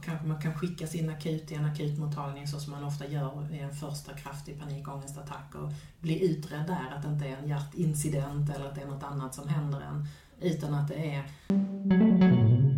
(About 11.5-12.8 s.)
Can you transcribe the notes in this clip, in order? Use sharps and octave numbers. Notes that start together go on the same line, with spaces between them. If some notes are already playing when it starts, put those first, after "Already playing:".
Already playing: G3
F#3
A3
F#3
F#3
B2
A2
B2
C#3